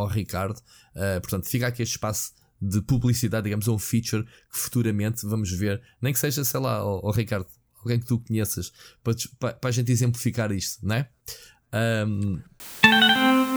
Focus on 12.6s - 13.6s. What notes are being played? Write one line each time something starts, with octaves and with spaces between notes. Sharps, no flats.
A3 A5
G5
F#5
G5
C4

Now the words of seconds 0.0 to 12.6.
ao Ricardo. Uh, portanto, fica aqui este espaço de publicidade, digamos, um feature que futuramente vamos ver, nem que seja, sei lá, ao Ricardo, alguém que tu conheças, para, para, para a gente exemplificar isto, não é? Um,